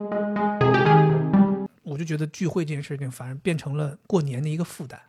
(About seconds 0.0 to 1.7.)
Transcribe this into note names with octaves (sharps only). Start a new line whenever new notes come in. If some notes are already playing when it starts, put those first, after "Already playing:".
Already playing: G#3
G#3
G#3
C3 G#4
G4
D#3 G#4
C3
G3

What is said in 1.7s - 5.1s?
我就觉得聚会这件事情，反而变成了过年的一个负担。